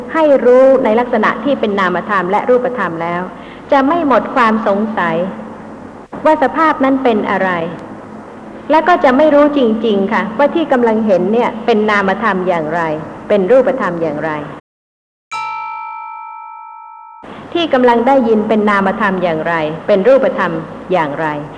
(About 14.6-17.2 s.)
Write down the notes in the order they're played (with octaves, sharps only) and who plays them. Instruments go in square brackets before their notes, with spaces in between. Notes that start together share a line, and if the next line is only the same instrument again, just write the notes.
[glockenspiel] A5 A#5 E6 D7